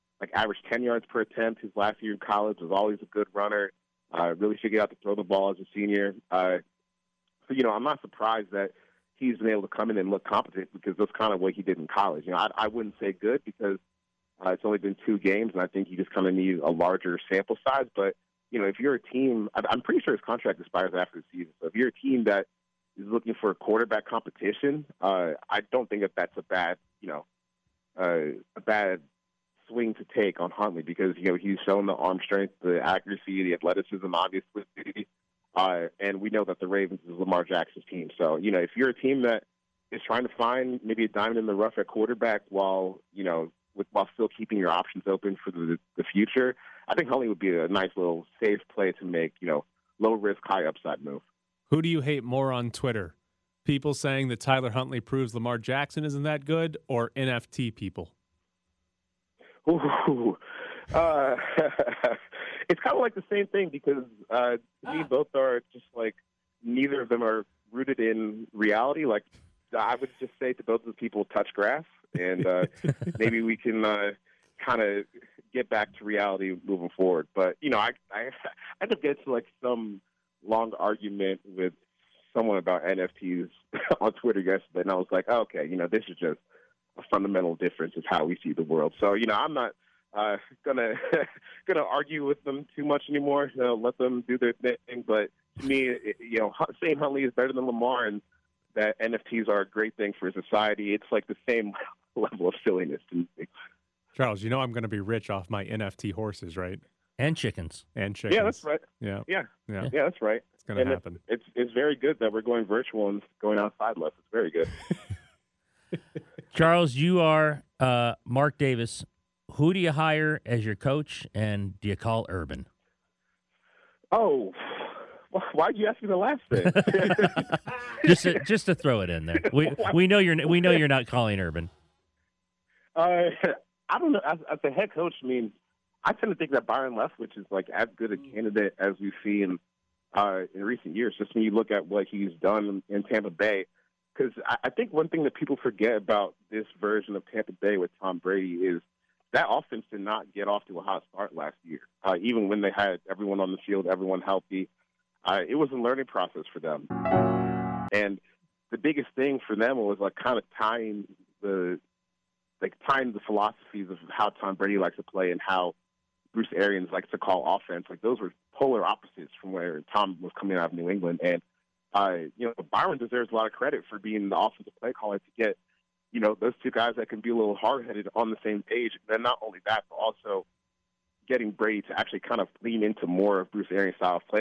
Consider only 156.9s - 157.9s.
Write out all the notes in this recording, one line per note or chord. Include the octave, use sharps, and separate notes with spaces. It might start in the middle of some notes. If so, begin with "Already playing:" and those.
Already playing: A#2 F#3 C#4
E5
A#2 F#3 C#4 F#4 F#5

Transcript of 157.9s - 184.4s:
And the biggest thing for them was like kind of tying the like tying the philosophies of how Tom Brady likes to play and how Bruce Arians likes to call offense. Like those were polar opposites from where Tom was coming out of New England. And uh, you know, Byron deserves a lot of credit for being the offensive play caller to get, you know, those two guys that can be a little hard headed on the same page. And then not only that, but also getting Brady to actually kind of lean into more of Bruce Arians' style of play.